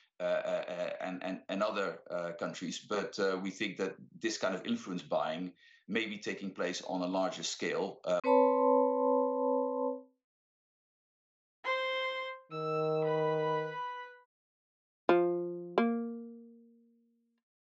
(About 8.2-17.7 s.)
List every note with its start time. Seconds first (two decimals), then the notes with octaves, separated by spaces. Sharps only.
8.24 C4 B4 C#5 A5 B5 C6
11.64 C5 C6
12.52 D#3 E6
13.04 B4 B5
15.09 F3
15.78 A#3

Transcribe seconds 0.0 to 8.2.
and, and, and other countries, but we think that this kind of influence buying may be taking place on a larger scale,